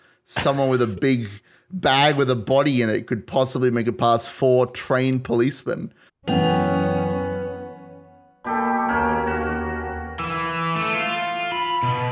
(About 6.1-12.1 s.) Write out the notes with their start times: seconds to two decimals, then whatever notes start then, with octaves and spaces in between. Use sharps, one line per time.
6.28 F#2 E3 B3 C#4 G5 F7
8.44 B2 A#3 G4 A4
8.88 D#2 A#3 C#4
9.27 F#4
10.19 E3
10.76 A3
10.95 F4
11.52 B5
11.83 B2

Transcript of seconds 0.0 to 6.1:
someone with a big bag with a body in it could possibly make it past four trained policemen